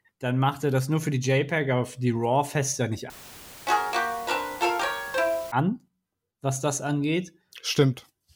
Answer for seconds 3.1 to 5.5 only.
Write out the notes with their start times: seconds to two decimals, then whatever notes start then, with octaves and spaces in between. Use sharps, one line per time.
3.67 C#4 F#4 G#4 A#4
3.93 A#3 F#4 G4
4.27 C4 D4 A#4 B4
4.61 F4 A4 A#4 F5
4.79 G4 A#4 C#5
5.14 E4 C5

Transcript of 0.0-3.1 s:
dann macht er das nur für die JPEG, aber für die RAW fest er nicht